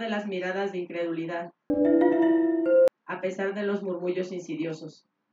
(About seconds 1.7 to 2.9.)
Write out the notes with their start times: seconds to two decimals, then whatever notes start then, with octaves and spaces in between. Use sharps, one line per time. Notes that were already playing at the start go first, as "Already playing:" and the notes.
Already playing: D4 B4 D5
1.85 E4 E5
2.01 F4 F5
2.12 E4 E5
2.22 E4 E5
2.66 C5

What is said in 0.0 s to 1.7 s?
de las miradas de incredulidad,